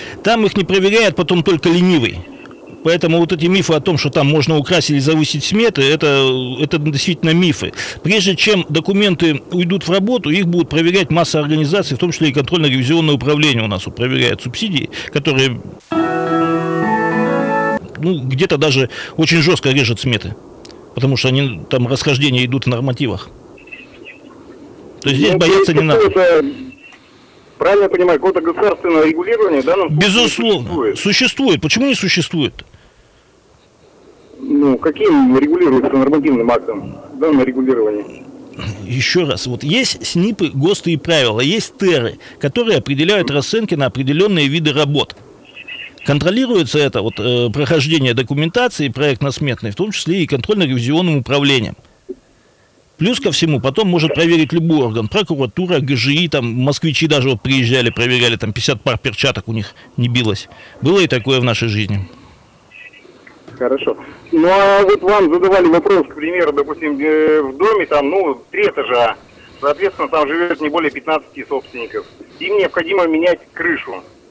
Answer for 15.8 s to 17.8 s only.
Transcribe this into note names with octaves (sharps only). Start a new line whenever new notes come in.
E4
E3 F#4
E4
E3
F#4
E3 A3 A4
B3 B4
C#4
A3 A4